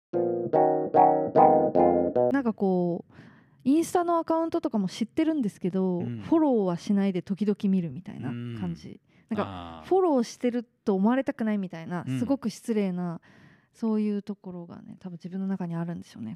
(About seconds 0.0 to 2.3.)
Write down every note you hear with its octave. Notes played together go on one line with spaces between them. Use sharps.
A#2 F3 B3 F4
D#3 F#3 C#4 F#4
D#3 F#3 C#4 F#4
F2 D#3 G#3 B3 F4
F2 D#3 G#3 B3 F4
B2